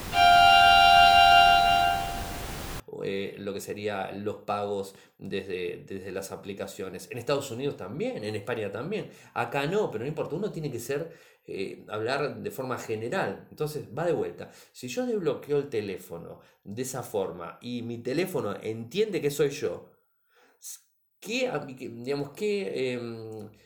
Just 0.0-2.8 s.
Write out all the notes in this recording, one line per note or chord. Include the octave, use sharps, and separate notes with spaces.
F5 G5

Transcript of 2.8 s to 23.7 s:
eh, lo que serían los pagos desde, desde las aplicaciones. En Estados Unidos también, en España también. Acá no, pero no importa, uno tiene que ser, eh, hablar de forma general. Entonces, va de vuelta. Si yo desbloqueo el teléfono de esa forma y mi teléfono entiende que soy yo, ¿qué, digamos, qué, em,